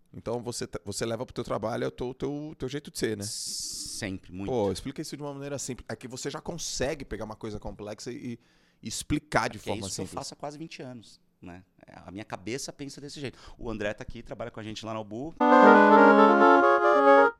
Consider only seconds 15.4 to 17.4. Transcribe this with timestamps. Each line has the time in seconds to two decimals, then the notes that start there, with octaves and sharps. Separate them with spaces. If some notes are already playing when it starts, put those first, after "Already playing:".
Already playing: B3 D4
15.51 C5
15.62 G#3 A#4
15.73 B4
15.91 A4
15.95 C#4 A#4
16.18 A4
16.28 F4
16.40 A4
16.62 G#4 C#5
16.84 D5
16.95 C#4
17.06 C#5
17.17 A#4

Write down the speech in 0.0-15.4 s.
Então você, você leva pro teu trabalho o teu, teu, teu jeito de ser, né? Sempre, muito. Pô, explica isso de uma maneira simples. É que você já consegue pegar uma coisa complexa e, e explicar de é forma é isso simples. Que eu faço há quase 20 anos. Né? A minha cabeça pensa desse jeito. O André tá aqui, trabalha com a gente lá no Albu.